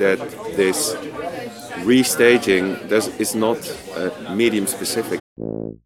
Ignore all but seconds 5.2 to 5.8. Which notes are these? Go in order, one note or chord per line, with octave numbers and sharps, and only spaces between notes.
A1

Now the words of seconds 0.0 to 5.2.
that this restaging does, is not uh, medium specific